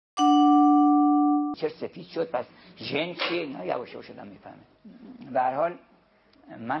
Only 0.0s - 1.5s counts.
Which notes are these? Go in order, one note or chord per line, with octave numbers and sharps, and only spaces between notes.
D4 F#5 D6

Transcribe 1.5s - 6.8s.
چرا سفید شد پس ژن چیه؟ اینا یواش یواش می‌فهمه. به هر حال من